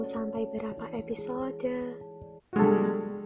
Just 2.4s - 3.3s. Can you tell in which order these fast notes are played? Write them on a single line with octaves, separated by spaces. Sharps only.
F#4 G#3 A4 G3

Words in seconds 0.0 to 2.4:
sampai berapa episode?